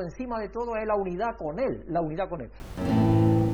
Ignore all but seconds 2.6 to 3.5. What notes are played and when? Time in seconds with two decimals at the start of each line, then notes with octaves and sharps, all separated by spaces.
2.77 F#2
2.81 C4
2.85 E3
2.89 A2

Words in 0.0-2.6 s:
encima de todo es la unidad con Él, la unidad con Él.